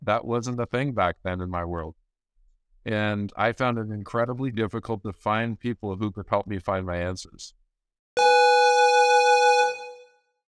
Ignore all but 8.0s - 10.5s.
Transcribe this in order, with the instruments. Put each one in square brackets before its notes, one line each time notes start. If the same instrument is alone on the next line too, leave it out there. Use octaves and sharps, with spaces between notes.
[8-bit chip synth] B4 G#5